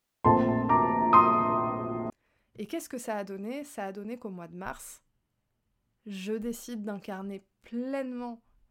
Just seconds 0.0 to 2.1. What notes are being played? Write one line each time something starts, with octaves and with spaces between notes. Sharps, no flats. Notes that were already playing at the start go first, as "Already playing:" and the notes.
A#1 A#2 A3 C4 A5 C6
A#5 D6
C6 D#6